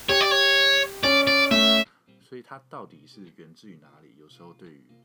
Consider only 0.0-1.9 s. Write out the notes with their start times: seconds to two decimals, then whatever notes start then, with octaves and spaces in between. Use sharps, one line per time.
0.09 G4 C#5
0.21 D5
0.31 C#5
1.03 C#4 D5
1.27 D5
1.51 A3 E5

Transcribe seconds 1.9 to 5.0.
所以它到底是源自于哪里？有时候对于